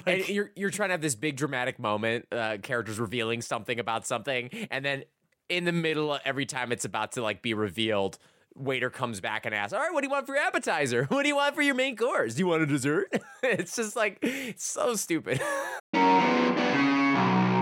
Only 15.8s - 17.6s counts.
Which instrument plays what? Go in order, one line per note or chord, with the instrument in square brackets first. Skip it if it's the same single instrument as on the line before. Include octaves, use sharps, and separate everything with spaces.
[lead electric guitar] C#4 A#4
F3 B3
B3 D4
C#3
B1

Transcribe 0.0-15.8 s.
like, and you're you're trying to have this big dramatic moment, uh, characters revealing something about something, and then in the middle, every time it's about to like be revealed, waiter comes back and asks, "All right, what do you want for your appetizer? What do you want for your main course? Do you want a dessert?" it's just like so stupid.